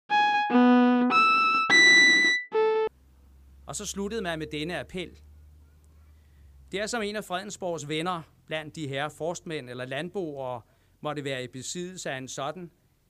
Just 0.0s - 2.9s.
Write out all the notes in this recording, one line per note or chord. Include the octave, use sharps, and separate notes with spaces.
G#5
B3
E6
B6
A4